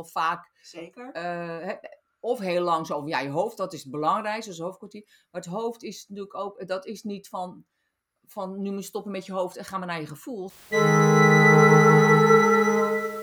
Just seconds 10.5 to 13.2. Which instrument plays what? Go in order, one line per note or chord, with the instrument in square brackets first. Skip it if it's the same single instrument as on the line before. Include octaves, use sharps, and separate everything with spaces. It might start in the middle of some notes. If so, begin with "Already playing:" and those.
[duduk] D#3 [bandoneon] G#3 [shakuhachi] A4 [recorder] B6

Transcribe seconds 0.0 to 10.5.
vaak Zeker. eh, of heel lang zo van ja, je hoofd, dat is het belangrijkste, dus hoofdkwartier. Maar het hoofd is natuurlijk ook, dat is niet van, van nu moet je stoppen met je hoofd en ga maar naar je gevoel.